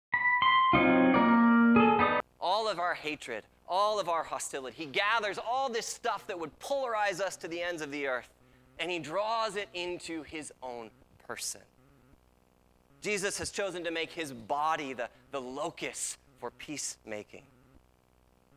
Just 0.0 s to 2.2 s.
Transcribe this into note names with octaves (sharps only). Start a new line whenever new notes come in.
B5
C6
F#3 C4 D#4 F4
A#3 A#4 D5
G#4 A4
B3 D#4 D5 D#6